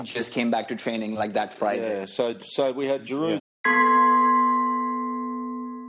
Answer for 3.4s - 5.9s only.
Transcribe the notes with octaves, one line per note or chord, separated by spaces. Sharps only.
B3 A4 C6 G#6 B6 C7